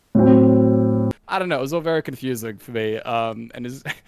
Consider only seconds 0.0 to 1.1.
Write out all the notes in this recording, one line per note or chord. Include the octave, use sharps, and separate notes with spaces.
A2 F#3 C4